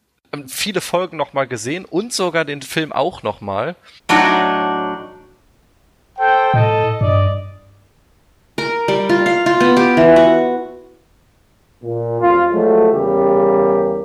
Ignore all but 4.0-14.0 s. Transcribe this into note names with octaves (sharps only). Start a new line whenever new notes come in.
A2 F#3 D4 D#4 F#4
A4 C5 G5
A2 A4 D#5
G2 D5 D#5
A#4
G3
F4
F5
F4
B3
G4
E3
F#4
A#2
A1 F2 F4
F3 F#3 G#3 A3
E2 C#3 G3 A#3 G4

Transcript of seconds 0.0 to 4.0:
ähm, viele Folgen nochmal gesehen und sogar den Film auch nochmal.